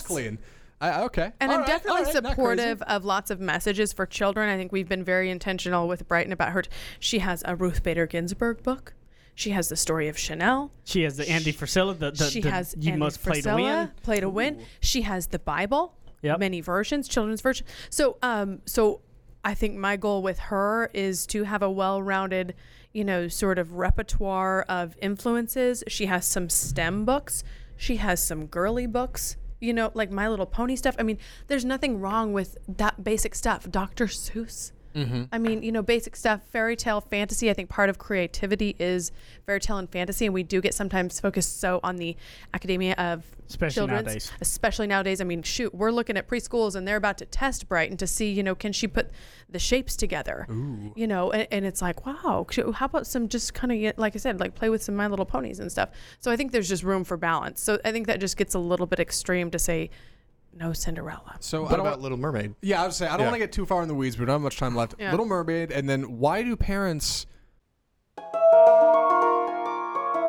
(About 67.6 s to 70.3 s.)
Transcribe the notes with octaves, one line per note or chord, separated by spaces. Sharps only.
G#5
E5
A#3
A#3
D#4
C#6
F4
A#4
G#5
D6
C#5
E4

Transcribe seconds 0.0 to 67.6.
else clean. I, okay. And All I'm right, definitely all right, not crazy. supportive of lots of messages for children. I think we've been very intentional with Brighton about her. She has a Ruth Bader Ginsburg book. She has the story of Chanel. She has the Andy Frisella. The, the, she the has you Annie must play to win. Play to win. She has the Bible. Yep. Many versions, children's version. So, um, so I think my goal with her is to have a well-rounded, you know, sort of repertoire of influences. She has some STEM books. She has some girly books. You know, like My Little Pony stuff. I mean, there's nothing wrong with that basic stuff. Dr. Seuss. Mm-hmm. I mean, you know, basic stuff, fairy tale, fantasy. I think part of creativity is fairy tale and fantasy, and we do get sometimes focused so on the academia of Especially nowadays. especially nowadays. I mean, shoot, we're looking at preschools and they're about to test Brighton to see, you know, can she put the shapes together? You know, and, and it's like, wow, how about some just kind of, like I said, like play with some My Little Ponies and stuff. So I think there's just room for balance. So I think that just gets a little bit extreme to say, no Cinderella. So I What don't about want- Little Mermaid? Yeah, I would say I don't Yeah. want to get too far in the weeds. But we don't have much time left. Yeah. Little Mermaid, and then why do parents